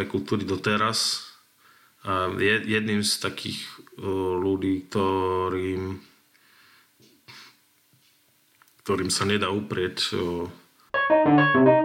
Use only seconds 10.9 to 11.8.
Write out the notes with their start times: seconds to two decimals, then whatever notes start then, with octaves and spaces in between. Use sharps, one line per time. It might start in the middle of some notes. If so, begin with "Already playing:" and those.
10.94 C#5
11.10 D#4
11.26 D3
11.38 C#5
11.54 C3
11.66 D#4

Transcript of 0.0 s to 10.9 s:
kultúry doteraz. A jedným z takých ľudí, ktorým, ktorým sa nedá uprieť